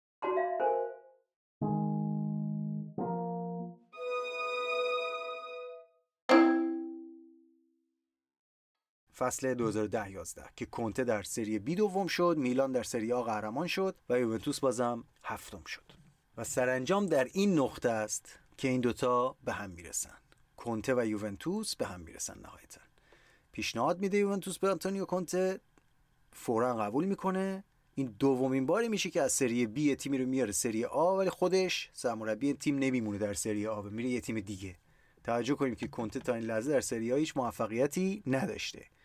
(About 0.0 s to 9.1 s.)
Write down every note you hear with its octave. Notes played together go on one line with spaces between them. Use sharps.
F#4 D5 A5 C6
E5 F5
A#4 C5 G#5
D#3 G#3
F3 A#3
B4 E5 D#6
C4 E4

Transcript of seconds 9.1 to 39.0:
فصل 2010 11 که کنته در سری بی دوم شد میلان در سری آ قهرمان شد و یوونتوس بازم هفتم شد. و سرانجام در این نقطه است که این دوتا به هم می‌رسن. کنته و یوونتوس به هم می‌رسن نهایتا. پیشنهاد میده یوونتوس به آنتونیو کنته. فورا قبول می‌کنه. این دومین باری میشه که از سری بی تیمی رو میاره سری آ ولی خودش سرمربی تیم نمیمونه در سری آ و میره یه تیم دیگه. توجه کنیم که کنته تا این لحظه در سری آ هیچ موفقیتی نداشته.